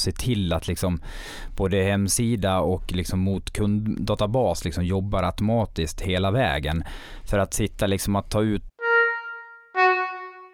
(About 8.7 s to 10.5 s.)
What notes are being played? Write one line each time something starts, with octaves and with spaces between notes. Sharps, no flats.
A#4
F#4